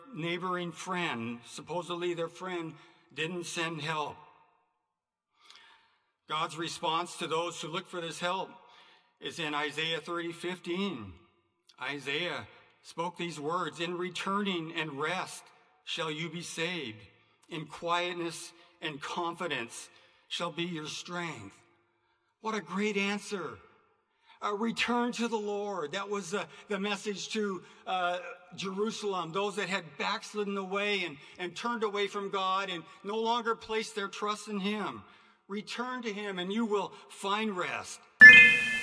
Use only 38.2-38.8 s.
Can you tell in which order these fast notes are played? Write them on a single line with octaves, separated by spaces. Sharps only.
A6 C7 D#7 G7 E7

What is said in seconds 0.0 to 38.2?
neighboring friend, supposedly their friend, didn't send help. God's response to those who look for this help is in Isaiah 30, 15. Isaiah spoke these words, in returning and rest shall you be saved. In quietness and confidence shall be your strength. What a great answer A return to the Lord. That was uh, the message to uh, Jerusalem, those that had backslidden away and, and turned away from God and no longer placed their trust in Him. Return to Him and you will find rest.